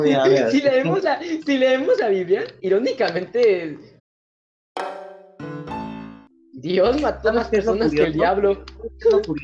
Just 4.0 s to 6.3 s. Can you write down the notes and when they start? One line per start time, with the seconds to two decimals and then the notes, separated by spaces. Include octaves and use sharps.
4.77 F#3 G3
5.40 D3 E3
5.67 A1 A5